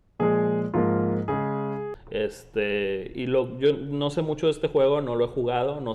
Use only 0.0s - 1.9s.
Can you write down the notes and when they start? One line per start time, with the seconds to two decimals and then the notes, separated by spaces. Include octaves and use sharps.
0.20 A#2 F3 G#3 G#4
0.74 G#2 F3 A#3 F4
1.28 C#3 G#3 G#4